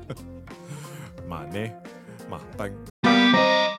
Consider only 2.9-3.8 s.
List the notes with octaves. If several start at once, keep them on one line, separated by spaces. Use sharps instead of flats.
G3 A#3 B3 G4 D6
G3 C4 D#5 A#5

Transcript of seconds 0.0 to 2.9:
马呢，马班